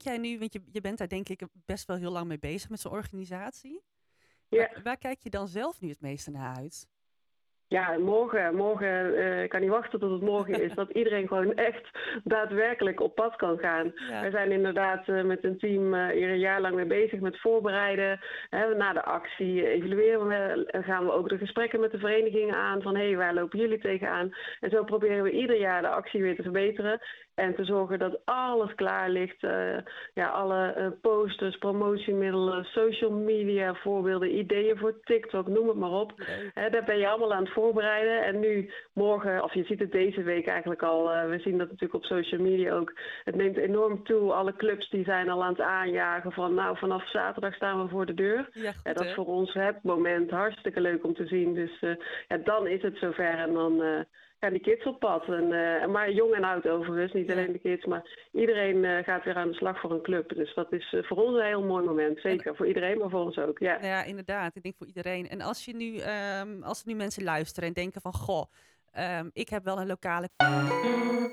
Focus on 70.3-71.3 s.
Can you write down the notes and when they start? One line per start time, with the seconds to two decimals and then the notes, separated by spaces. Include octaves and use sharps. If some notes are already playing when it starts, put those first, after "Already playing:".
70.40 C#3 D4 F#5 F6
70.67 F3 B4 C#7
70.83 A#3 B3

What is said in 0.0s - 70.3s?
jij nu, want je, je bent daar denk ik best wel heel lang mee bezig met zo'n organisatie. Ja. Waar, waar, kijk je dan zelf nu het meeste naar uit? Ja, morgen, morgen uh, ik kan niet wachten tot het morgen is, dat iedereen gewoon echt daadwerkelijk op pad kan gaan. Ja. We zijn inderdaad uh, met een team uh, hier een jaar lang mee bezig met voorbereiden. Hè, na de actie evalueren we, gaan we ook de gesprekken met de verenigingen aan van hé, hey, waar lopen jullie tegenaan? En zo proberen we ieder jaar de actie weer te verbeteren. En te zorgen dat alles klaar ligt. Uh, ja, alle uh, posters, promotiemiddelen, social media voorbeelden, ideeën voor TikTok, noem het maar op. He, daar ben je allemaal aan het voorbereiden. En nu morgen, of je ziet het deze week eigenlijk al. Uh, we zien dat natuurlijk op social media ook. Het neemt enorm toe. Alle clubs die zijn al aan het aanjagen van nou vanaf zaterdag staan we voor de deur. Ja, goed, ja, dat is voor ons het moment hartstikke leuk om te zien. Dus ja, dan is het zover en dan gaan die kids op pad. En, uh, maar jong en oud overigens, niet Ja. alleen de kids, maar iedereen uh, gaat weer aan de slag voor een club. Dus dat is uh, voor ons een heel mooi moment. Zeker voor iedereen, maar voor ons ook. Ja. Ja, inderdaad. Ik denk voor iedereen. En als je nu, um, als nu mensen luisteren en denken van goh, um, ik heb wel een lokale